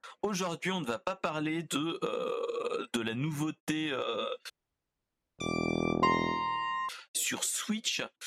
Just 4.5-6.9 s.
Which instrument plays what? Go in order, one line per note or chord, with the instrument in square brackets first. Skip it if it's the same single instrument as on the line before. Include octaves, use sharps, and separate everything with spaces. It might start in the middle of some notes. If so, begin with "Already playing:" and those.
[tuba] E1 [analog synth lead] D6
[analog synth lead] A#5 [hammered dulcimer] C6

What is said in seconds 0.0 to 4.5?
aujourd'hui on ne va pas parler de, euh, la nouveauté euh,